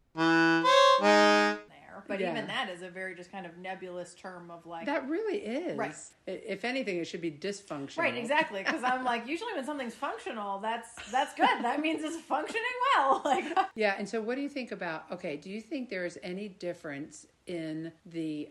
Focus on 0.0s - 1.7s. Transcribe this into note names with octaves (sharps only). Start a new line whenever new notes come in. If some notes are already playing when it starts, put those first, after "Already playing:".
E3
C5 C#5
G#3 D#4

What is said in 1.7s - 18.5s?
there. But Yeah. even that is a very just kind of nebulous term of like That really is. Right. If anything, it should be dysfunctional. Right, exactly. Because I'm like, usually when something's functional, that's that's good. That means it's functioning well. Like, Yeah, and so what do you think about? Okay, do you think there is any difference in the